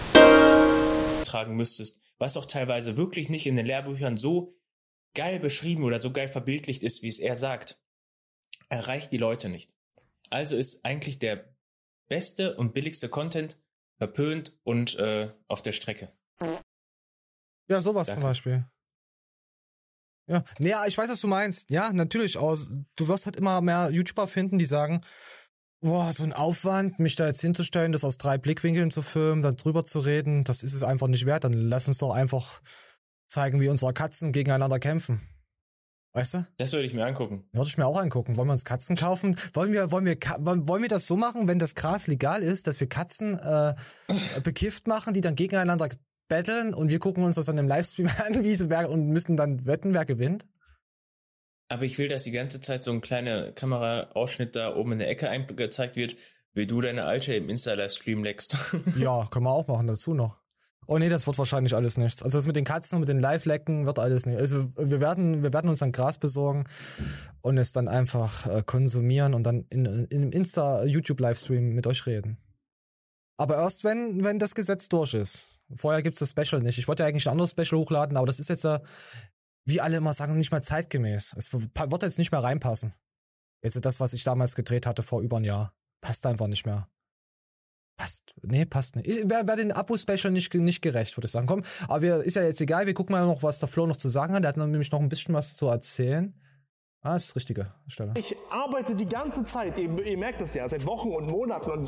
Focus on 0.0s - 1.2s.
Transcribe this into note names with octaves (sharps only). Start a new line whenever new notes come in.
C#4 D#4 A#4 C5